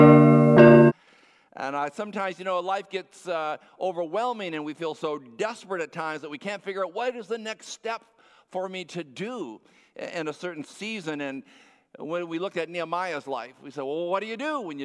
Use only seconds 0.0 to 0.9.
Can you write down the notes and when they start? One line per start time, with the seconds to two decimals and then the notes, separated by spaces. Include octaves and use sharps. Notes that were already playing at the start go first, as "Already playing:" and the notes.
Already playing: D3 A#3 D4 A#4 D5
0.57 D3 A#3 F4 D5